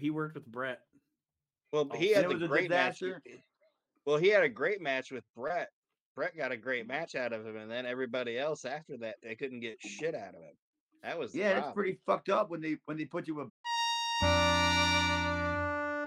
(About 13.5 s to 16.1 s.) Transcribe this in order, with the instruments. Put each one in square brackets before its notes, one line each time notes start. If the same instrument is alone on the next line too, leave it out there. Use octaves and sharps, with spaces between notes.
[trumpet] A#5
[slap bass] F2 [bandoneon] D4 [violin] D5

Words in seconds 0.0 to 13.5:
He worked with Bret. Well, Oh, he and had it the was a great match. Well, he had a great match with Bret. Bret got a great match out of him, and then everybody else after that, they couldn't get shit out of him. That was the Yeah, that's pretty fucked up when they when they put you with